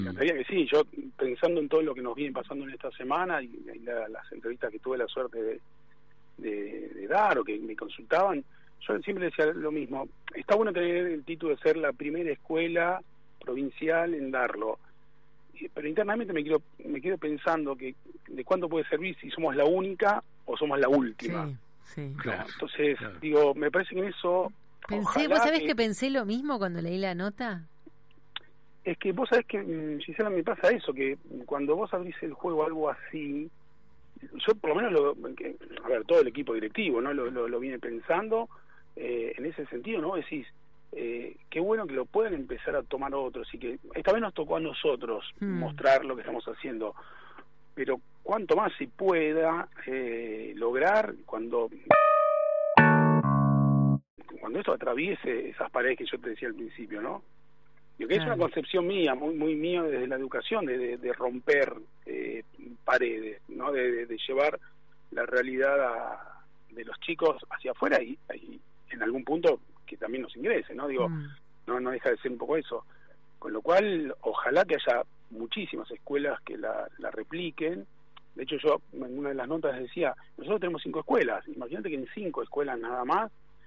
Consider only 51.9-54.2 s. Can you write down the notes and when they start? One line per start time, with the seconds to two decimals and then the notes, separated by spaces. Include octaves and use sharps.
51.91 D5 D#5
52.77 D#3 A#3 F#4 A4 C#5 A5
53.23 C#2